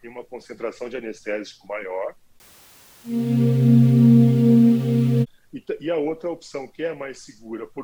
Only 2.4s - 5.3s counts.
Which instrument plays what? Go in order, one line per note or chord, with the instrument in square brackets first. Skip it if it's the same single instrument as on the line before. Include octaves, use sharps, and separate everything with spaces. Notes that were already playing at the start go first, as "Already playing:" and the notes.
[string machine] C3 A#3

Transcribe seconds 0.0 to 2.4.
e uma concentração de anestésico maior.